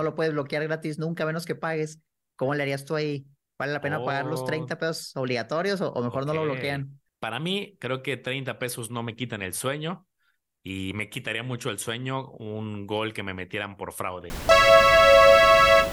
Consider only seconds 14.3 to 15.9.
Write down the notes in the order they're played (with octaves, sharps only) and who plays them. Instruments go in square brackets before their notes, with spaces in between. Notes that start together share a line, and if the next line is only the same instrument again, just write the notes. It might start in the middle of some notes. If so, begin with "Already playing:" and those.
[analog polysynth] C#5 E5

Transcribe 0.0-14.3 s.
lo puedes bloquear gratis nunca, menos que pagues. ¿Cómo le harías tú ahí? ¿Vale la pena pagar los 30 pesos obligatorios o, mejor no lo bloquean? Para mí, creo que 30 pesos no me quitan el sueño y me quitaría mucho el sueño un gol que me metieran por fraude.